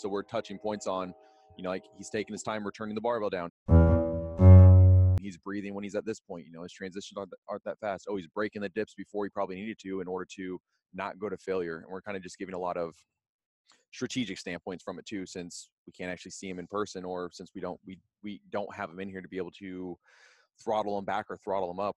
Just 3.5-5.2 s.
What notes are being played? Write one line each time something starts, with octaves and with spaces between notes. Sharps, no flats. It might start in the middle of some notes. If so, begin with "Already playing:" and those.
E2
F#2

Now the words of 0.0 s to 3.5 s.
So we're touching points on, you know, like he's taking his time returning the barbell down.